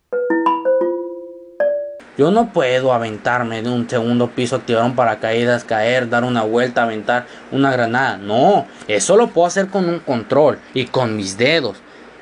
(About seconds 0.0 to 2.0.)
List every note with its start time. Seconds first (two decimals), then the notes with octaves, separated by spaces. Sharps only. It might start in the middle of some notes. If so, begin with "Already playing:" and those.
0.13 B4
0.30 E4
0.46 B5
0.65 C5
0.81 F4
1.60 D5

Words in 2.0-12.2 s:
yo no puedo aventarme de un segundo piso, activar un paracaídas, caer, dar una vuelta, aventar una granada. No, eso lo puedo hacer con un control y con mis dedos.